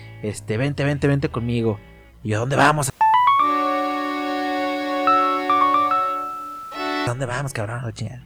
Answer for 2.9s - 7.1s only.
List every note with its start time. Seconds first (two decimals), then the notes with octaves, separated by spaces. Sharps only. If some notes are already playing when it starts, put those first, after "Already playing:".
3.01 A5
3.14 B5
3.27 C#6
3.39 D4 F#4 C#5 D6
5.07 E6
5.50 D6
5.61 C#6
5.74 D6
5.91 E6
6.75 D4 F#4 A4 E5 A5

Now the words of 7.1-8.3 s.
¿A dónde vamos, cabrón?